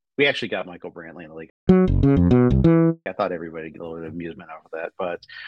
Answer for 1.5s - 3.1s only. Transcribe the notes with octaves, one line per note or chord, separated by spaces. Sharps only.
F#3
F#1
C#3
F2
B2
C2
E3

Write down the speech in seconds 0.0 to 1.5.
we actually got Michael Brantley in the league.